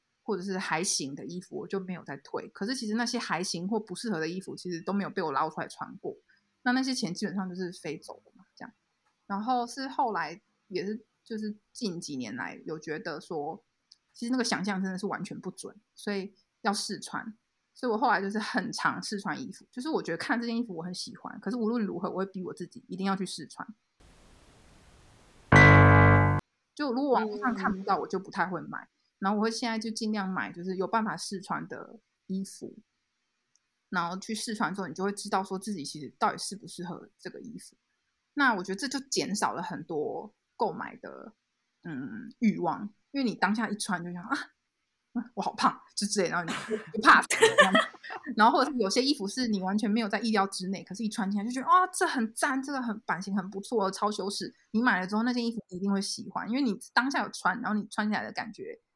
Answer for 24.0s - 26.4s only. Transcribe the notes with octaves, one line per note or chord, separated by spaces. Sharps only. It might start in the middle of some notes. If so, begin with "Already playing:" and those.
G1 B6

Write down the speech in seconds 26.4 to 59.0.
就如果网络上看不到，我就不太会买。然后我会现在就尽量买，就是有办法试穿的。衣服，然后去试穿之后，你就会知道说自己其实到底适不适合这个衣服。那我觉得这就减少了很多购买的嗯欲望，因为你当下一穿就想啊，我好胖，就之类，然后你不怕死。然后或者是有些衣服是你完全没有在意料之内，可是一穿起来就觉得啊，这很赞，这个很版型很不错，超修饰。你买了之后，那件衣服你一定会喜欢，因为你当下有穿，然后你穿起来的感觉